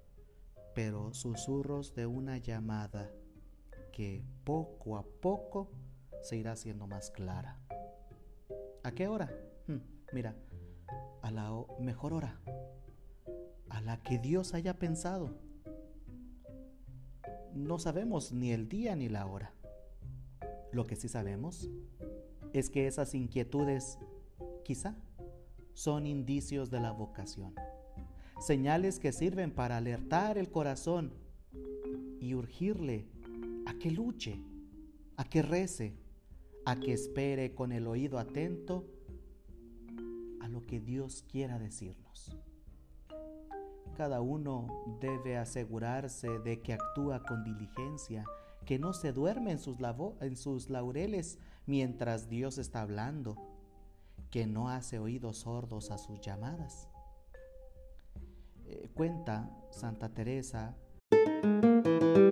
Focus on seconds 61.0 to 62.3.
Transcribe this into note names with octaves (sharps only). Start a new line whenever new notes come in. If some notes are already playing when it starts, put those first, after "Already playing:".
A4
D#4
G#3
A#3
E3
E3
G3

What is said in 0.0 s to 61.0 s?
pero susurros de una llamada que poco a poco se irá haciendo más clara. ¿A qué hora? Hmm, mira, a la mejor hora, a la que Dios haya pensado. No sabemos ni el día ni la hora. Lo que sí sabemos es que esas inquietudes quizá son indicios de la vocación, señales que sirven para alertar el corazón y urgirle a que luche, a que rece, a que espere con el oído atento a lo que Dios quiera decirnos. Cada uno debe asegurarse de que actúa con diligencia, que no se duerme en sus, laureles mientras Dios está hablando, que no hace oídos sordos a sus llamadas. Eh, cuenta Santa Teresa